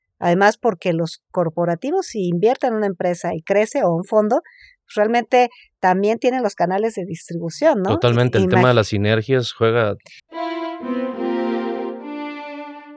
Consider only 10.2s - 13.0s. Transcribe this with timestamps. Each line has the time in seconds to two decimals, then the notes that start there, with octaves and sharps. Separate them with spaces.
10.33 E4 F4
10.81 B3 C4
11.15 A#3 C4 F4 G4 A#4
12.03 D4